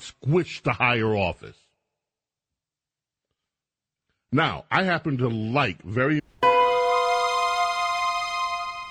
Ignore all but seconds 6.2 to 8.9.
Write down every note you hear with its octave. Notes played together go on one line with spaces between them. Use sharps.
B4 F5 C6 D#6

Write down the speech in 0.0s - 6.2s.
squish to higher office. Now, I happen to like very